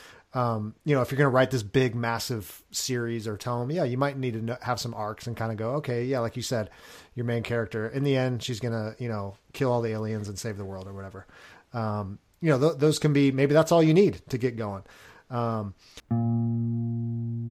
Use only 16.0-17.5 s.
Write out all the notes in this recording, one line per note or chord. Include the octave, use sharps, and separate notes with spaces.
A#2